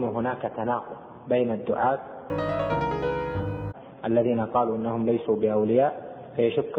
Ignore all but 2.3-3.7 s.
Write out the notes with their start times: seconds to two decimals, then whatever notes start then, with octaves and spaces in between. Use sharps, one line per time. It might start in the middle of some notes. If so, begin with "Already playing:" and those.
Already playing: G1 G2 D#3 B4 C#5
2.38 D#5
2.49 E5
2.59 C#5
2.70 C#2 C#3 E3 A#4
2.81 A#4
2.91 G#4
3.02 B4
3.34 G#1 G2 D#3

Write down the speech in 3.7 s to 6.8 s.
الذين قالوا أنهم ليسوا بأولياء فيشك